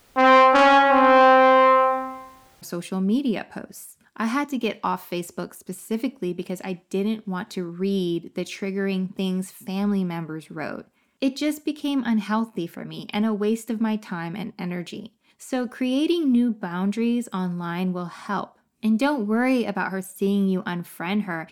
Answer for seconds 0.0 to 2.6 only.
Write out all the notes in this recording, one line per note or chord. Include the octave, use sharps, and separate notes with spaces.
C4
C#4
C4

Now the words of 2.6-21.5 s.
social media posts. I had to get off Facebook specifically because I didn't want to read the triggering things family members wrote. It just became unhealthy for me and a waste of my time and energy. So, creating new boundaries online will help. And don't worry about her seeing you unfriend her.